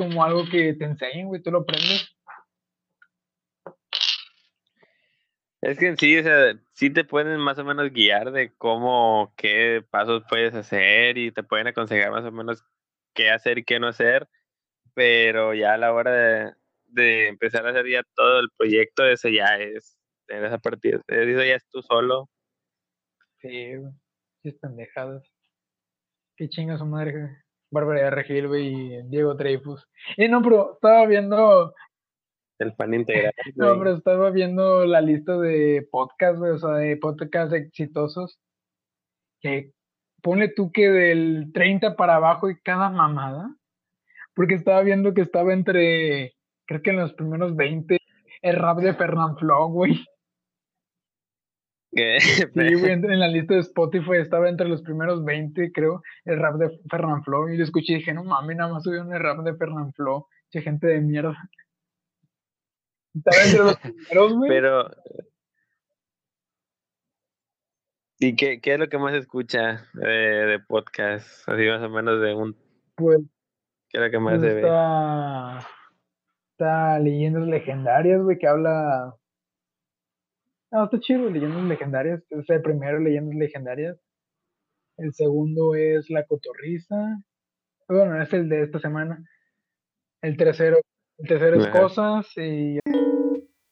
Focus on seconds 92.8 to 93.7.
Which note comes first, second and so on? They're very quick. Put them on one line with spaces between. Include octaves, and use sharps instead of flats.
D4 C#4 B4 A#4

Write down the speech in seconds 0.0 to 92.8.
como algo que te enseñen, güey, tú lo aprendes. Es que en sí, o sea, sí te pueden más o menos guiar de cómo, qué pasos puedes hacer y te pueden aconsejar más o menos qué hacer y qué no hacer, pero ya a la hora de, de empezar a hacer ya todo el proyecto, ese ya es, en esa partida, eso ya es tú solo. Sí, sí es pendejadas. Qué chinga su madre, Bárbara Regil, güey, y Diego Dreyfus. Eh, no, pero estaba viendo el pan integral. no, pero estaba viendo la lista de podcasts, güey, o sea, de podcasts exitosos. Que pone tú que del 30 para abajo y cada mamada. Porque estaba viendo que estaba entre, creo que en los primeros 20, el rap de Fernand Flo, güey. Sí, güey, en la lista de Spotify estaba entre los primeros 20, creo, el rap de Fernand Flo. Y lo escuché y dije, no mames, nada más subieron el rap de Fernand Flo. Che, gente de mierda. Estaba entre los primeros, güey. Pero. ¿Y qué, qué es lo que más escucha de podcast? Así más o menos de un. Pues. ¿Qué es lo que más pues se ve? está leyendas legendarias, güey, que habla. No, está chido, leyendas legendarias. Es el primero, leyendas legendarias. El segundo es La Cotorriza. Bueno, es el de esta semana. El tercero, el tercero es Ajá. Cosas y